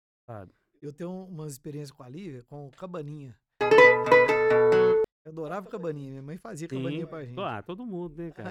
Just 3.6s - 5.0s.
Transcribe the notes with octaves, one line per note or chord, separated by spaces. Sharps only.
B2 G#4
A4
B4
B2
B2
B4
B2 A4
B2
F#3